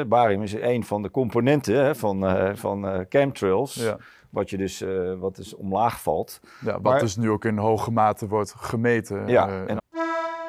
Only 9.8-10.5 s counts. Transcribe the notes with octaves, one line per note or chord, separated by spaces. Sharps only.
E4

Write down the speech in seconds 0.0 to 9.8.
Barium is een van de componenten van, van chemtrails. Ja. Wat je dus, wat dus omlaag valt. Ja, wat Maar- dus nu ook in hoge mate wordt gemeten Ja, en in de